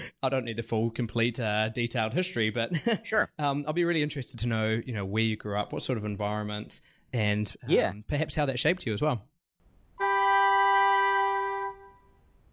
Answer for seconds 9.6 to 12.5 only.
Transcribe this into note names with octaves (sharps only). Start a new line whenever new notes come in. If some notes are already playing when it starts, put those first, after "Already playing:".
G4 G5 B5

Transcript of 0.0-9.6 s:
I don't need the full, complete, uh, detailed history, but sure. um, I'll be really interested to know, you know, where you grew up, what sort of environment, and um, yeah. perhaps how that shaped you as well.